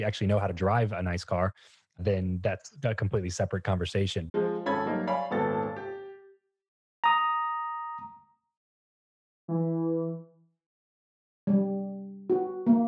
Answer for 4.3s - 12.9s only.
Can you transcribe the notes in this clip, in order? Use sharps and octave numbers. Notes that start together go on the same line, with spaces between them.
F3 G#3
G#1 C#4 A4 B5 G#6 A6
F#3 G3 A#3 D#4
C#5 D5 F5 G#5 B5
D#1 G#1 B3 A4 A5 A6
G4
A#5 D#6
E3
G3
F#4
A#3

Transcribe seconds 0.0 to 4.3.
you actually know how to drive a nice car, then that's a completely separate conversation.